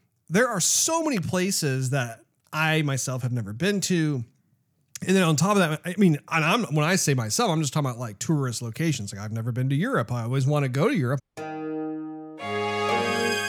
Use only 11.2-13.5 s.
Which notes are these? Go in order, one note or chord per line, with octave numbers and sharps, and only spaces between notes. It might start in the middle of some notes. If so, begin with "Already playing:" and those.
D#3
G#2 G#4 C#5 F5
F#2 A#3 D5 G6 G#6 D#7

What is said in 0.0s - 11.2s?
there are so many places that I myself have never been to. And then on top of that, I mean, I'm when I say myself, I'm just talking about like tourist locations. Like I've never been to Europe. I always want to go to Europe.